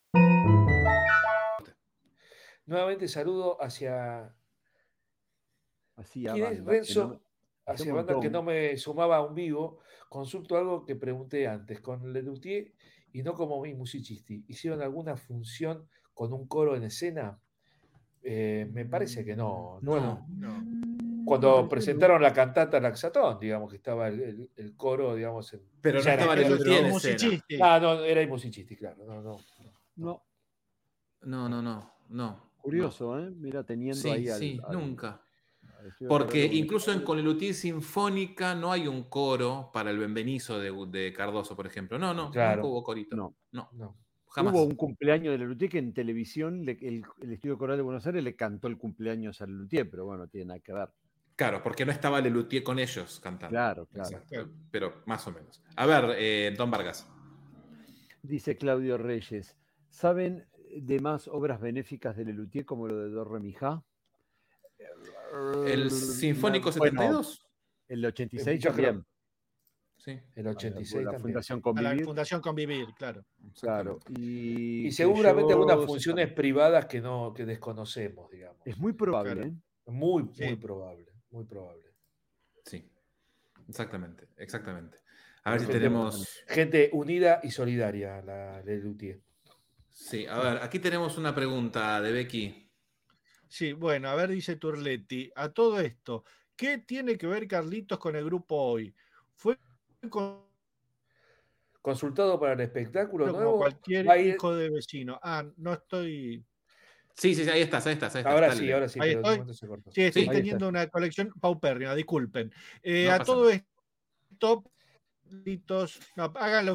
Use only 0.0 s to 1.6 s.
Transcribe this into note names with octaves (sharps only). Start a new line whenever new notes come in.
F3 B4 A#5 D#7
G#2 E4 B5
E2 D3 B6
E5 A5 A#6
E6 F#6 A6 D7
E5 A5 C#6